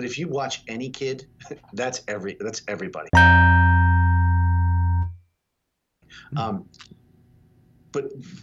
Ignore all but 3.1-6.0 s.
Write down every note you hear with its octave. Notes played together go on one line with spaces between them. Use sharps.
F2 A#5 G6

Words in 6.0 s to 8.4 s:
Mm-hmm. Um, but